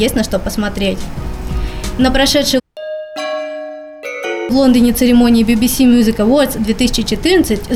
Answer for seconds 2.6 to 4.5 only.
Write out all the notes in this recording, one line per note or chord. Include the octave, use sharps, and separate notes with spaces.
D#5
D4 D#5 F#5 C#6 G#6 D7
A#4 B4 C#5 C#7 D7
F4 A4 F#5 F#6 C#7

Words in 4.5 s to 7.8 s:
в Лондоне церемонии BBC Music Awards 2014